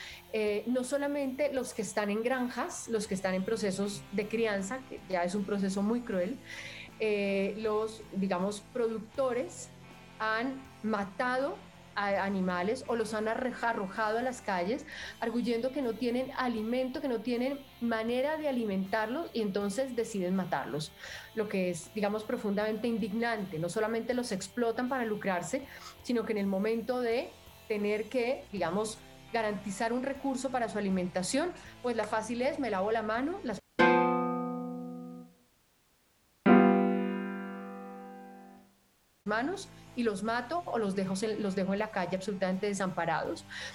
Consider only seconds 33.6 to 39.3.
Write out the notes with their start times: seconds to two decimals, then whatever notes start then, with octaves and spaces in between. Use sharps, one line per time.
33.79 F3 B3 C5
36.46 G3 B3 F4